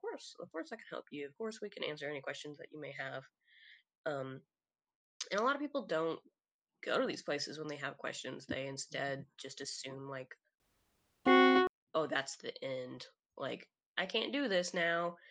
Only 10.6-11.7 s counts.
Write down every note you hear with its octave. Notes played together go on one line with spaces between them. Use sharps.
C4 F#4 C7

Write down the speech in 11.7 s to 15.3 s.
oh, that's the end. Like I can't do this now.